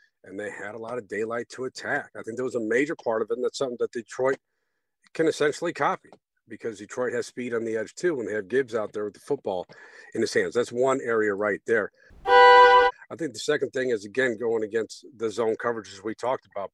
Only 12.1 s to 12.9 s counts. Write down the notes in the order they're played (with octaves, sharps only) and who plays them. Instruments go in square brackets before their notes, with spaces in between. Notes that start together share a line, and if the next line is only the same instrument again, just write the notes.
[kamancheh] G4 B4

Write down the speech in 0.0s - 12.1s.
and they had a lot of daylight to attack. I think there was a major part of it, and that's something that Detroit can essentially copy because Detroit has speed on the edge too when they have Gibbs out there with the football in his hands. That's one area right there.